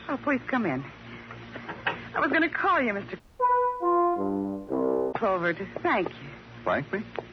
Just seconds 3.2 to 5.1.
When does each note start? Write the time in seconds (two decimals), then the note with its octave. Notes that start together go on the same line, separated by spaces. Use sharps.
3.40 B4
3.81 F4
4.17 G2
4.69 C2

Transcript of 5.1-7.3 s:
Clover, to thank you Thank me?